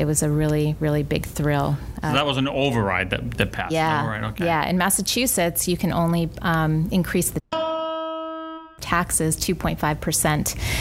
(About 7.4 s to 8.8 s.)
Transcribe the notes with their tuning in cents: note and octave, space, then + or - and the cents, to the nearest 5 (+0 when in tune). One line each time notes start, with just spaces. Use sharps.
E4 -45